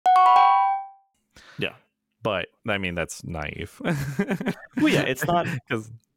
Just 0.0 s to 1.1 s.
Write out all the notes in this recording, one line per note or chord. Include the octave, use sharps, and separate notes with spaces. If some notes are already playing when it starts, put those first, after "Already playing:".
F#5
C#6
B5
G5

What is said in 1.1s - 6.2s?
Yeah. But I mean, that's naive. Well, yeah, it's not because